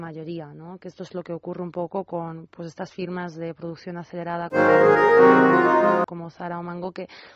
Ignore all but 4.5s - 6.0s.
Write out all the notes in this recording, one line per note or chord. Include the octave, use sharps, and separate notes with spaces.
G#2 D#3 F#3 A#3 C5
A#4
G#4
A#4
C3 D#3 F#3 C4 F#4
F4
D#4
F3 G#3 F4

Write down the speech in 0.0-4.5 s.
mayoría, ¿no? Que esto es lo que ocurre un poco con pues estas firmas de producción acelerada